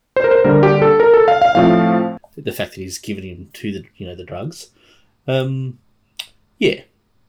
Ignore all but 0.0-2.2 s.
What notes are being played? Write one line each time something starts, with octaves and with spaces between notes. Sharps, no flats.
C5
A#4
C5
D3 G3 A#3 A#4
G4
A4
A#4
A4
F5
F5
A2 F3 A3 C4 F5